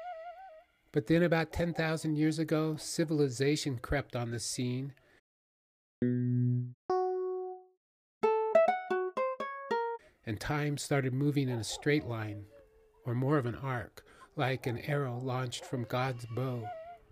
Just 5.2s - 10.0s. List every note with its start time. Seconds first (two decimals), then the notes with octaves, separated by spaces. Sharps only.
6.02 B2
6.90 F#4
8.23 A4
8.55 E5
8.68 F#5
8.90 F#4
9.17 C5
9.40 C#5
9.71 A#4